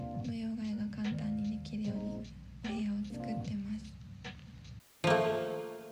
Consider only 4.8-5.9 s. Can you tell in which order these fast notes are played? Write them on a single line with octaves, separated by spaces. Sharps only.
F3 A#3 A3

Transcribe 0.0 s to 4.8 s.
模様替えが簡単にできるようにお部屋を作ってます。